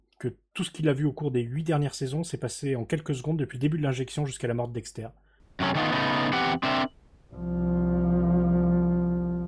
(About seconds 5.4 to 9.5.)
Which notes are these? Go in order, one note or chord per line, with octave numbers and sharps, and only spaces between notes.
F#2 C3 F#3 C#4
D#3 F#3 A3 B3 D#4 F4
C#3 A3 B3 D#4
E2 C4 G4 B4 F#5
C4 D4 A#4 E5
C2 F3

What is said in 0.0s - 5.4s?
que tout ce qu'il a vu au cours des huit dernières saisons s'est passé en quelques secondes depuis le début de l'injection jusqu'à la mort de Dexter.